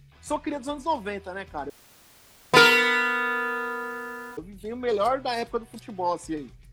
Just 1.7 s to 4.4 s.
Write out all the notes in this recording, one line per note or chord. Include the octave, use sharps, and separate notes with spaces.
B3 A#4